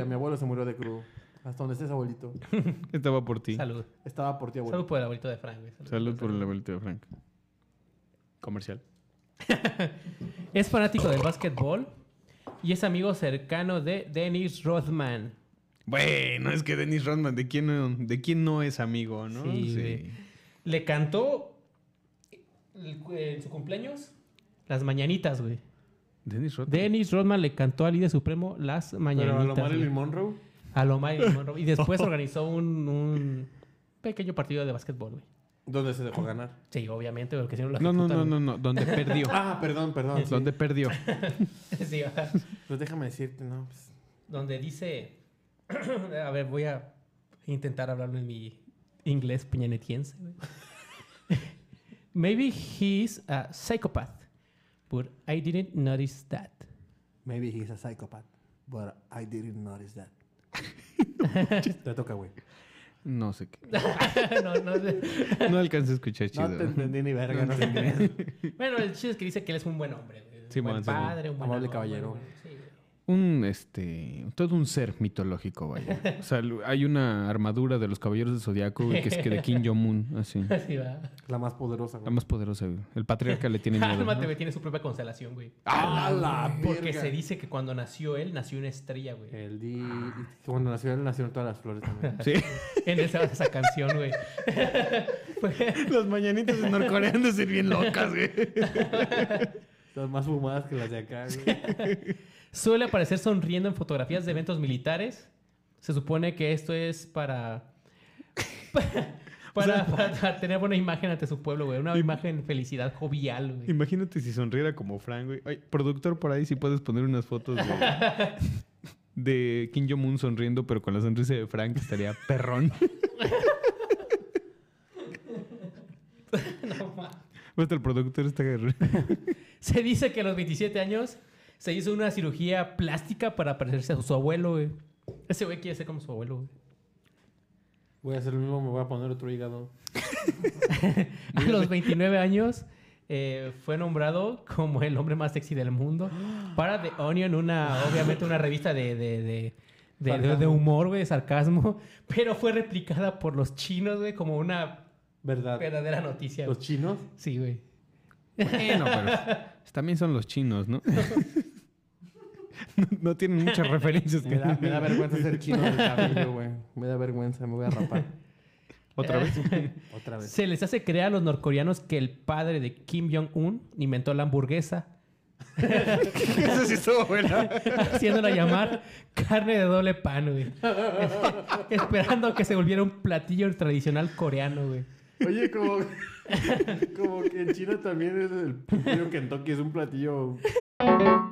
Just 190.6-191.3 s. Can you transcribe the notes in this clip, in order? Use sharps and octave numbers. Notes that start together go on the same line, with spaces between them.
B3
F#3 A3
G3
F#3 A3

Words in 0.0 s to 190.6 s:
Mi abuelo se murió de crudo. Hasta donde estés, abuelito. Estaba por ti. Salud. Estaba por ti, Salud abuelito. por el abuelito de Frank, güey. Salud por el abuelito de Frank. Comercial. Es fanático del básquetbol y es amigo cercano de Dennis Rodman. Bueno, es que Dennis Rodman, ¿de quién no, de quién no es amigo, no? Sí, güey. Le cantó en su cumpleaños las mañanitas, güey. Dennis Rodman. Dennis Rodman le cantó al líder supremo las Pero a mañanitas. lo Marilyn. Monroe. A lo Marilyn Monroe. Y después organizó un, un pequeño partido de básquetbol, güey. ¿Dónde se dejó ganar? Sí, obviamente, porque si no lo No, no, no, no, no. Donde perdió. Ah, perdón, perdón. sí. Donde perdió. Sí. Pues déjame decirte, no. Pues, donde dice... a ver, voy a intentar hablarlo en mi inglés peñanetiense. güey. Maybe he's a psychopath, but I didn't notice that. maybe he's a psychopath. But I didn't notice that. Te toca, güey. No sé qué. no, no sé. No alcancé a escuchar chido. No te entendí ni verga, no sé qué. Bueno, el chiste es que dice que él es un buen hombre. Un Simón, buen Simón. padre, un buen Amable caballero. Sí. Un, este, todo un ser mitológico, vaya. O sea, hay una armadura de los caballeros del Zodiaco güey, que es que de Kim Jong-un, así. Así va. La más poderosa, La güey. más poderosa, güey. El patriarca le tiene miedo. Cálmate, ¿no? güey, tiene su propia constelación, güey. ¡A la Porque verga! se dice que cuando nació él, nació una estrella, güey. El di... y Cuando nació él, nacieron todas las flores también. Sí. En él se basa esa canción, güey. Las mañanitas de Norcorea han de ser bien locas, güey. Están más fumadas que las de acá, güey. Suele aparecer sonriendo en fotografías de eventos militares. Se supone que esto es para... Para, para tener buena imagen ante su pueblo, güey. Una imagen felicidad jovial, güey. Imagínate si sonriera como Frank, güey. Ay, productor, por ahí si puedes poner unas fotos de, de Kim Jong-un sonriendo, pero con la sonrisa de Frank estaría perrón. Pues el productor está... Se dice que a los 27 años se hizo una cirugía plástica para parecerse a su abuelo, güey. Ese güey quiere ser como su abuelo, güey. Voy a hacer lo mismo, me voy a poner otro hígado. A los 29 años eh, fue nombrado como el hombre más sexy del mundo para The Onion, una, obviamente una revista de, de, de, de- de- de humor, güey, de sarcasmo, pero fue replicada por los chinos, güey, como una ¿Verdad? verdadera noticia. Los chinos. Sí, güey. Bueno, pero también son los chinos, ¿no? no, no tienen muchas referencias. Me da, me da vergüenza ser chino del cabello, güey. Me da vergüenza, me voy a rapar. Otra vez. Otra vez. Se les hace creer a los norcoreanos que el padre de Kim Jong-un inventó la hamburguesa, Eso sí estuvo buena. haciéndola llamar carne de doble pan, güey. Esperando que se volviera un platillo tradicional coreano, güey. Oye, como, como que en China también es el platillo Kentucky, es un platillo